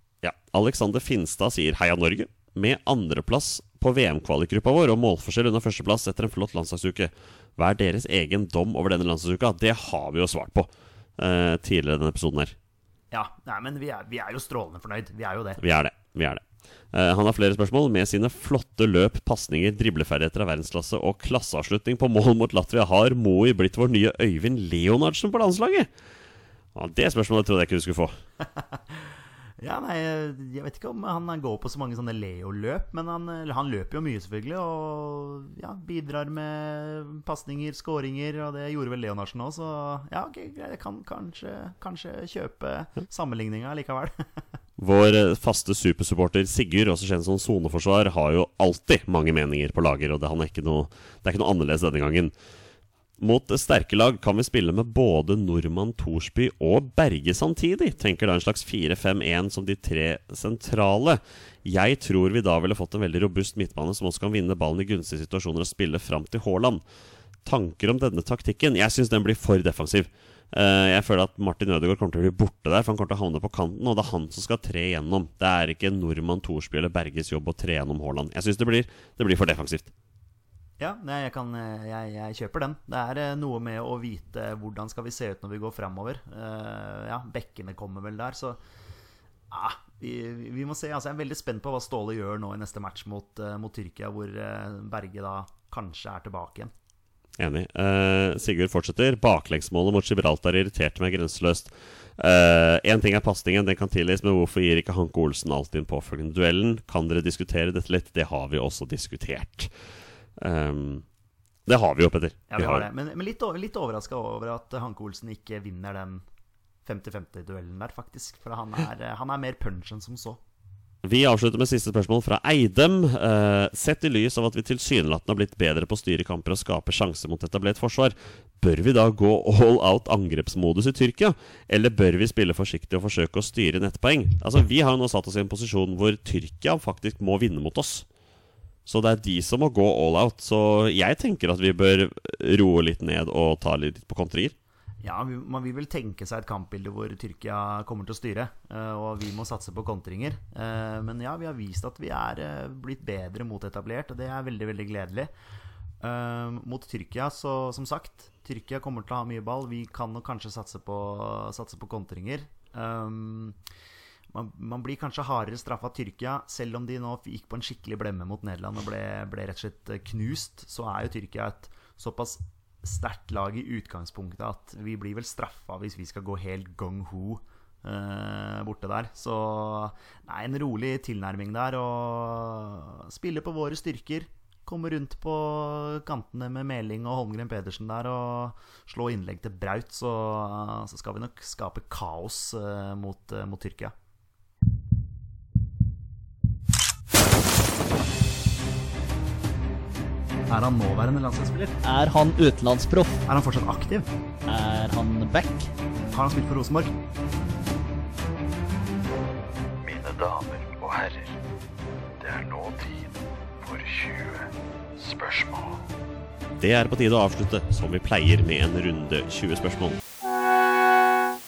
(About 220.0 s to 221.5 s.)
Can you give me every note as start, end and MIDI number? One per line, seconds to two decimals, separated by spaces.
220.23 221.34 59
220.23 221.34 66
220.23 221.34 78
220.23 221.34 80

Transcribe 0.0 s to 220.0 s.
Ja. Alexander Finstad sier heia Norge. Med andreplass på VM-kvalikgruppa vår og målforskjell under førsteplass etter en flott landslagsuke. Hva er deres egen dom over denne landslagsuka? Det har vi jo svart på eh, tidligere i denne episoden her. Ja, nei, men vi er, vi er jo strålende fornøyd. Vi er jo det. Vi er det. Vi er det. Eh, han har flere spørsmål. Med sine flotte løp, pasninger, dribleferdigheter av verdensklasse og klasseavslutning på mål mot Latvia, har Moi blitt vår nye Øyvind Leonardsen på landslaget? Ja, det spørsmålet trodde jeg ikke du skulle få. Ja, nei, Jeg vet ikke om han går på så mange sånne Leo-løp, men han, han løper jo mye, selvfølgelig. Og ja, bidrar med pasninger, skåringer, og det gjorde vel Leonardsen òg, så ja, ok, jeg kan kanskje, kanskje kjøpe sammenligninga likevel. Vår eh, faste supersupporter Sigurd, også kjent som soneforsvar, har jo alltid mange meninger på lager, og det, han er ikke noe, det er ikke noe annerledes denne gangen. Mot sterke lag kan vi spille med både Nordmann, Thorsby og Berge samtidig. Tenker da en slags 4-5-1 som de tre sentrale. Jeg tror vi da ville fått en veldig robust midtbane som også kan vinne ballen i gunstige situasjoner og spille fram til Haaland. Tanker om denne taktikken? Jeg syns den blir for defensiv. Eh, Jeg føler at Martin Ødegaard kommer til å bli borte der, for han kommer til å havne på kanten, og det er han som skal tre igjennom. Det er ikke Nordmann, Thorsby eller Berges jobb å tre gjennom Haaland. Jeg syns det, det blir for defensivt. Ja, jeg, kan, jeg, jeg kjøper den. Det er eh, noe med å vite hvordan skal vi se ut når vi går framover. ja, bekkene kommer vel der, så ja, vi, vi må se. Altså, jeg er veldig spent på hva Ståle gjør nå i neste match mot, eh, mot Tyrkia, hvor eh, Berge da kanskje er tilbake igjen. Enig. Eh, Sigurd fortsetter. Baklengsmålet mot Gibraltar irriterte meg grenseløst. Én ting er pasningen, den kan tilgis, men hvorfor gir ikke Hanke Olsen alltid den påfølgende duellen? Kan dere diskutere dette litt? Det har vi også diskutert. Ehm, det har vi jo, Petter. Ja, vi har det. Men, men litt, litt overraska over at Hanke Olsen ikke vinner den 50-50-duellen der, faktisk. For han er, eh, han er mer punch enn som så. Vi avslutter med siste spørsmål fra Eidem. Uh, sett i lys av at vi tilsynelatende har blitt bedre på å styre kamper og skape sjanser mot etablert forsvar, bør vi da gå all out angrepsmodus i Tyrkia? Eller bør vi spille forsiktig og forsøke å styre nettpoeng? Altså, Vi har jo nå satt oss i en posisjon hvor Tyrkia faktisk må vinne mot oss. Så det er de som må gå all out. Så jeg tenker at vi bør roe litt ned og ta litt på kontringer. Ja, man vil vel tenke seg et kampbilde hvor Tyrkia kommer til å styre, eh, og vi må satse på kontringer. Eh, Men ja, vi har vist at vi er eh, blitt bedre mot etablert, og det er veldig, veldig gledelig. Mot Tyrkia, så som sagt Tyrkia kommer til å ha mye ball. Vi kan nok kanskje satse på, satse på kontringer. Man, man, blir kanskje hardere straffa Tyrkia, selv om de nå gikk på en skikkelig blemme mot Nederland og ble, ble rett og slett eh, knust. Så er jo Tyrkia et såpass sterkt lag i utgangspunktet at vi blir vel straffa hvis vi skal gå helt gong ho eh, borte der. Så nei, en rolig tilnærming der og spille på våre styrker komme rundt på kantene med Meling og Holmgren Pedersen der og slå innlegg til Braut, så, så skal vi nok skape kaos eh, mot, uh, mot, Tyrkia. Er han nåværende landslagsspiller? Er han utenlandsproff? Er han fortsatt aktiv? Er han back? Har han spilt for Rosenborg? Mine damer og herrer, det er nå tid for 20 spørsmål. Det er på tide å avslutte som vi pleier med en runde 20 spørsmål.